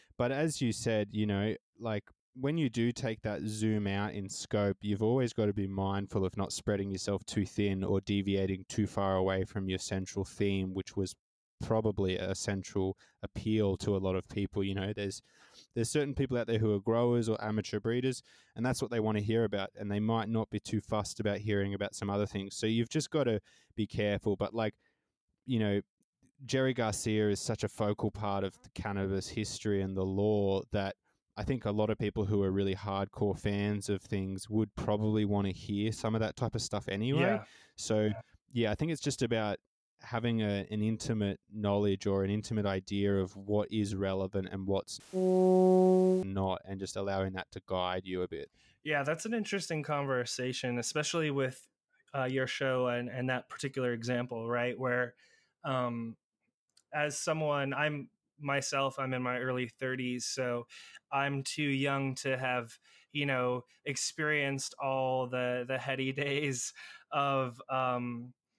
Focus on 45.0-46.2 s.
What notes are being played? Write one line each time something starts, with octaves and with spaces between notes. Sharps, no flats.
F#3